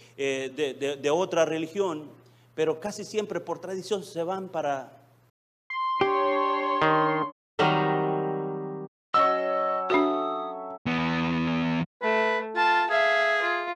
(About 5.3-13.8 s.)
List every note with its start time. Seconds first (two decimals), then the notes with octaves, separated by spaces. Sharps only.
5.70 C6
6.01 D4 G4 C#5
6.82 D#3
7.59 D#3 F#3 G3 C4 D#4 A#4
9.14 F#3 C#4 D#5 C#6 E6
9.90 D4 F#4 A4 E5 D#6
10.86 E2 B3
12.02 A3 B4
12.56 F4 A5
12.90 G#4 E5 F5
13.42 F4